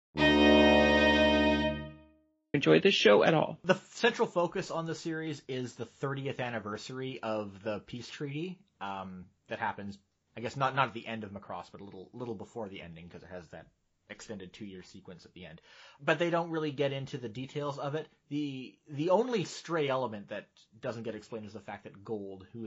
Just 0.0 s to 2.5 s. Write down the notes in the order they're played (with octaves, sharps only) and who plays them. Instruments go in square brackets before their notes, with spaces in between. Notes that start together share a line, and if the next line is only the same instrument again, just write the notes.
[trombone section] D2 [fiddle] D#4 D#5